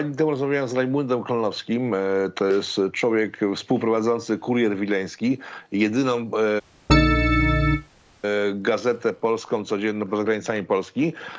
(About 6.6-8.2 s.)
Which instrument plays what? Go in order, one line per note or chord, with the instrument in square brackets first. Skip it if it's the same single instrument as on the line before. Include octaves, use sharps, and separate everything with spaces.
[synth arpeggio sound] A#1 D3 D#4 E6 A6 C#7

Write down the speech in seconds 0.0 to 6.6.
dni temu rozmawiałem z Rajmundem Klonowskim. E, to jest człowiek współprowadzący Kurier Wileński, jedyną